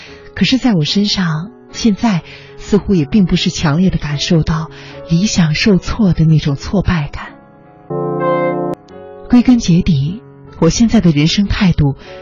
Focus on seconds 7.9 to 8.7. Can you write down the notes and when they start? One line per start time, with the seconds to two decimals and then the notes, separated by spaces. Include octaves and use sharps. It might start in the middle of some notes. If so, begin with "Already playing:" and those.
Already playing: D3 F3 C4
8.18 C5